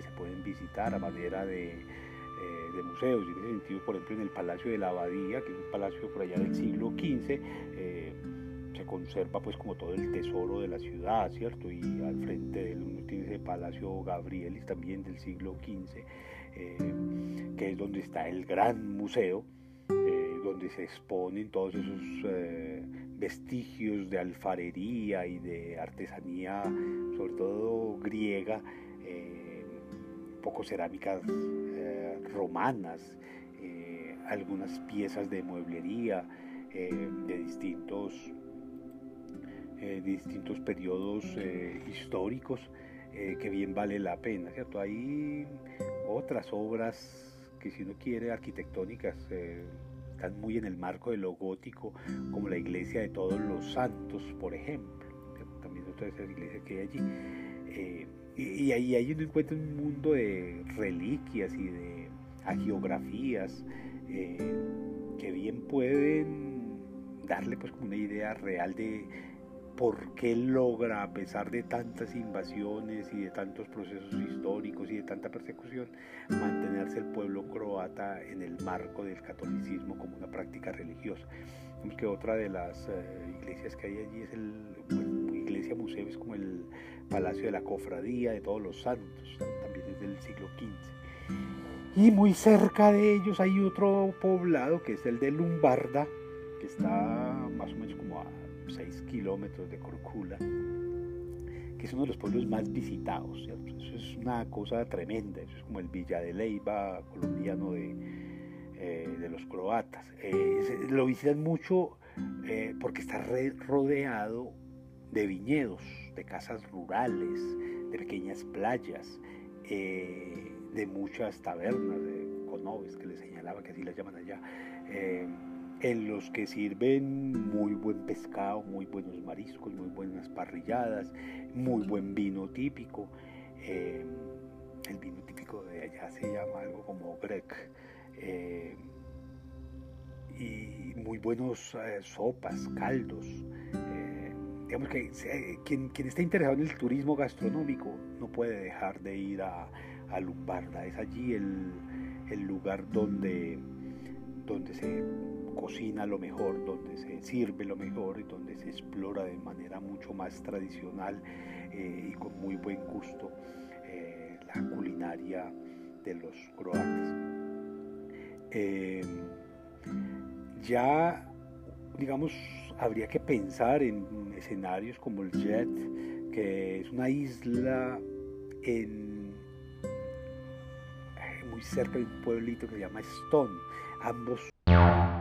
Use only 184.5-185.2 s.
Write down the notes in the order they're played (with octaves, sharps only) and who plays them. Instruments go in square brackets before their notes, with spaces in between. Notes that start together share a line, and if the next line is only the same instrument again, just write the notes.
[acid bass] F2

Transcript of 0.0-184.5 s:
se pueden visitar a manera de de museos. Y en ese sentido, por ejemplo, en el Palacio de la Abadía, que es un palacio por allá del siglo XV, eh, se conserva pues como todo el tesoro de la ciudad, ¿cierto? Y al frente de él uno tiene ese Palacio Gabrielis también del siglo XV, eh, que es donde está el gran museo, eh, donde se exponen todos esos vestigios de alfarería y de artesanía, sobre todo griega, poco cerámicas romanas, eh, algunas piezas de mueblería eh, de distintos eh, distintos periodos históricos que bien vale la pena, ¿cierto? Hay otras obras que si uno quiere arquitectónicas están muy en el marco de lo gótico, como la iglesia de todos los santos, por ejemplo, también otra de esas iglesias que hay allí. y, ahí, ahí uno encuentra un mundo de reliquias y de a geografías eh, que bien pueden darle pues como una idea real de por qué logra, a pesar de tantas invasiones y de tantos procesos históricos y de tanta persecución, mantenerse el pueblo croata en el marco del catolicismo como una práctica religiosa. Vemos que otra de las eh, iglesias que hay allí es el, iglesia museo, es como el Palacio de la Cofradía de Todos los Santos, también es del siglo XV. Y muy cerca de ellos hay otro poblado que es el de Lumbarda, que está más o menos como a 6 kilómetros de Corcula, que es uno de los pueblos más visitados. Eso es una cosa tremenda, eso es como el Villa de Leiva colombiano de, eh, de los croatas. Eh, lo visitan mucho eh, porque está rodeado de viñedos, de casas rurales, de pequeñas playas de muchas tabernas, de conobes que les señalaba que así las llaman allá, en los que sirven muy buen pescado, muy buenos mariscos, muy buenas parrilladas, muy buen vino típico. Eh, el vino típico de allá se llama algo como Grec. Eh, y muy buenos sopas, caldos. digamos que quien, quien está interesado en el turismo gastronómico no puede dejar de ir a, a Lumbarda. Es allí el, lugar donde, donde se cocina lo mejor, donde se sirve lo mejor y donde se explora de manera mucho más tradicional eh, y con muy buen gusto eh, la culinaria de los croatas. Eh, ya, digamos, habría que pensar en escenarios como el Jet, que es una isla en cerca de un pueblito que se llama Stone. Ambos,